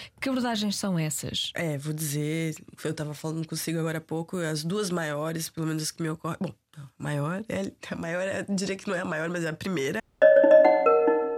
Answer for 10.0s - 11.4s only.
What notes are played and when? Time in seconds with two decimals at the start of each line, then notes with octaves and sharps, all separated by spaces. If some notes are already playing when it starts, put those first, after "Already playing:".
10.22 C#5 D#5
10.36 C#5
10.44 D#4
10.51 D#5
10.65 D#4 F#5
10.86 A#4
11.07 D#4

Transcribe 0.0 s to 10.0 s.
Que abordagens são essas? É, vou dizer, eu estava falando consigo agora há pouco, as duas maiores, pelo menos as que me ocorrem. Bom, maior, é, a maior, é, diria que não é a maior, mas é a primeira